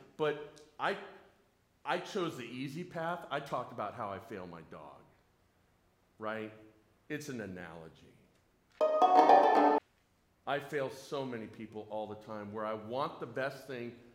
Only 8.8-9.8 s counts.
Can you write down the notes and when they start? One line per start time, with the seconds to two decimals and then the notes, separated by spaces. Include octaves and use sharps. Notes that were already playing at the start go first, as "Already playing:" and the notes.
8.81 D#5
9.02 F#4
9.15 F#3 D#4 G4
9.29 D5 G5 G#5
9.43 A4
9.55 A3 D4 G#4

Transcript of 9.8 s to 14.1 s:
I fail so many people all the time where I want the best thing